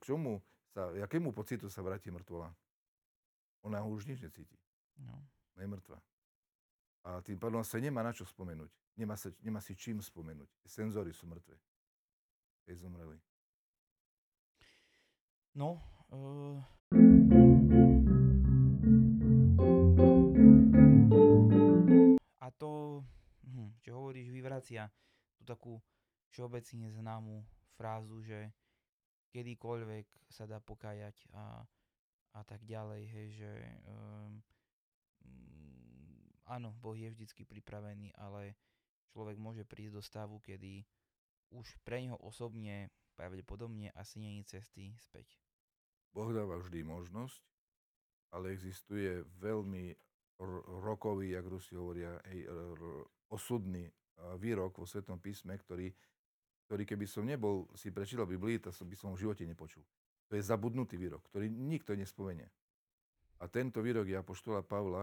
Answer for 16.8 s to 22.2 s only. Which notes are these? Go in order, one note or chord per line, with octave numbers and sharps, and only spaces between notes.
F3 A3 C4
D2
C3 A3 C4 F4
D2
C3 A3 C4 F4
C2
C3 G3
C2
C3 G3
D2
C3 A3
D2
C3 A3
F2
F3 C4 G4 C5
F2
F3 C4 G4 C5
D2
D3 A3 C4
D2
D3 A3 C4
A2
G3 D4 A4
A2
G3 D4 A4
F3
C4 A4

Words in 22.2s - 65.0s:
a to, hm, čo hovoríš, vyvracia tú takú všeobecne známu frázu, že kedykoľvek sa dá pokájať a, a tak ďalej, hej, že um, áno, Boh je vždycky pripravený, ale človek môže prísť do stavu, kedy už pre neho osobne pravdepodobne asi je cesty späť. Boh dáva vždy možnosť, ale existuje veľmi rokový, jak Rusi hovoria, hej, osudný výrok vo Svetom písme, ktorý ktorý keby som nebol, si prečítal Biblii, to by som v živote nepočul. To je zabudnutý výrok, ktorý nikto nespomenie. A tento výrok je Apoštola Pavla,